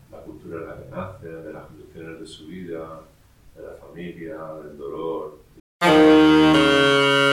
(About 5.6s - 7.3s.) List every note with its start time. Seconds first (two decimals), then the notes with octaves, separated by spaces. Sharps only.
5.82 F3
5.86 D#2 D#3
6.54 C#3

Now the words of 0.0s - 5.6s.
la cultura en la que nacen, de las condiciones de su vida, de la familia, del dolor que